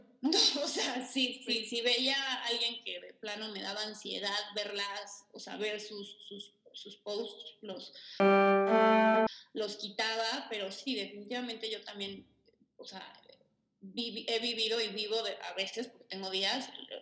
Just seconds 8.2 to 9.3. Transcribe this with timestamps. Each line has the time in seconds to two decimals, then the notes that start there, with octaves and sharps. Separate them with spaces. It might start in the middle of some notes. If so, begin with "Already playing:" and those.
Already playing: G3
8.69 A3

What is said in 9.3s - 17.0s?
los quitaba, pero sí, definitivamente yo también, o sea, he vivido y vivo a veces, porque tengo días,